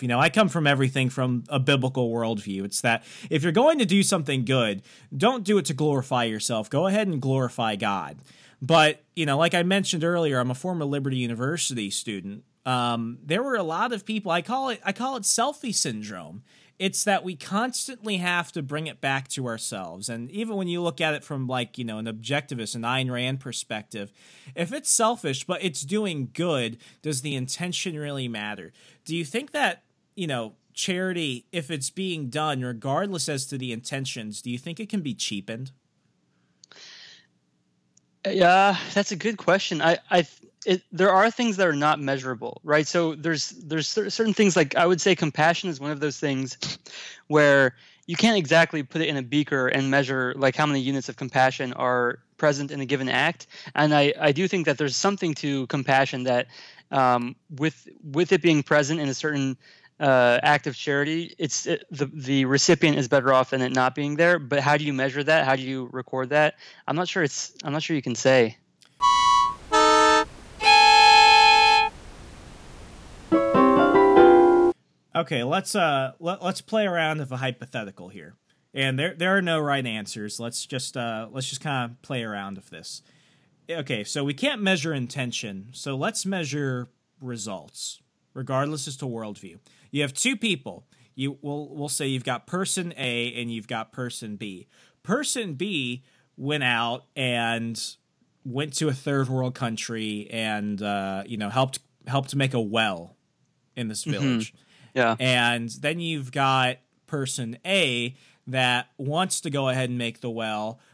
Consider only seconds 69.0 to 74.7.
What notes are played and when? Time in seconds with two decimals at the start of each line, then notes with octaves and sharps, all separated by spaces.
69.02 B5 C#6
69.73 D#4 A4 A5
70.62 A4 G#5
73.32 E4 C#5
73.54 C4 G4 C#5
73.76 D4 F5
73.94 G4 B5
74.16 F4 G#4 B4 G5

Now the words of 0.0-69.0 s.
You know, I come from everything from a biblical worldview. It's that if you're going to do something good, don't do it to glorify yourself. Go ahead and glorify God. But, you know, like I mentioned earlier, I'm a former Liberty University student. Um, there were a lot of people, I call it, I call it selfie syndrome. It's that we constantly have to bring it back to ourselves. And even when you look at it from like, you know, an objectivist, an Ayn Rand perspective, if it's selfish but it's doing good, does the intention really matter? Do you think that, you know, charity, if it's being done, regardless as to the intentions, do you think it can be cheapened? Yeah, that's a good question. I, I it, there are things that are not measurable, right? So there's there's certain things like I would say compassion is one of those things where you can't exactly put it in a beaker and measure like how many units of compassion are present in a given act. And I, I do think that there's something to compassion that um, with with it being present in a certain uh, act of charity, it's it, the the recipient is better off than it not being there. But how do you measure that? How do you record that? I'm not sure. It's I'm not sure you can say.